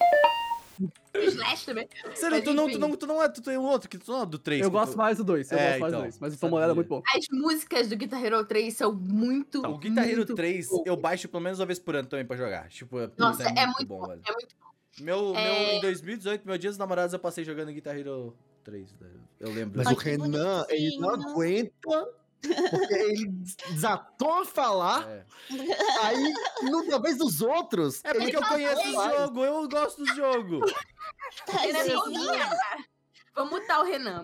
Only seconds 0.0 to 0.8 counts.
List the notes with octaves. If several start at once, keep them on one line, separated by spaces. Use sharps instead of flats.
F5
D5
A#5